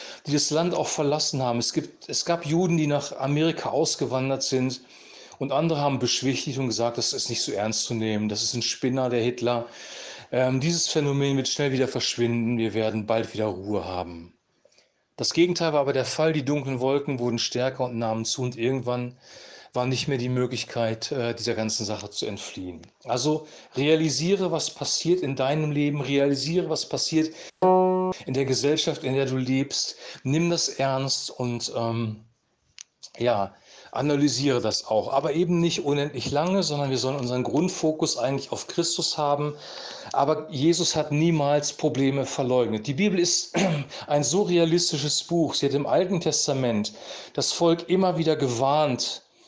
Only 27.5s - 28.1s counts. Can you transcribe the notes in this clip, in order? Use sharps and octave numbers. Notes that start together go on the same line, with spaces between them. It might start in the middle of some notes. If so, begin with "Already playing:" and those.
F#3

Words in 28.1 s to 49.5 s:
in der Gesellschaft, in der du lebst. Nimm das ernst und ähm, ja, analysiere das auch. Aber eben nicht unendlich lange, sondern wir sollen unseren Grundfokus eigentlich auf Christus haben. Aber Jesus hat niemals Probleme verleugnet. Die Bibel ist ein so realistisches Buch. Sie hat im Alten Testament das Volk immer wieder gewarnt,